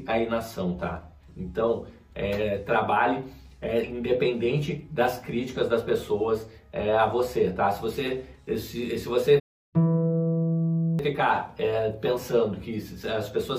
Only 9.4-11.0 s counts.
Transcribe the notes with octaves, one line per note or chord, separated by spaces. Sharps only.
E3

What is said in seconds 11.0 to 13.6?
ficar é, pensando que as pessoas